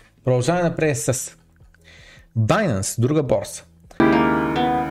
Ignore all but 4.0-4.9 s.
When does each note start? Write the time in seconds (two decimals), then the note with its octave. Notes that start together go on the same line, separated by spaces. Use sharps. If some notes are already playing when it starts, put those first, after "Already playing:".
Already playing: D#2 C#3 G#3 E4 G4
4.12 A#3
4.56 B3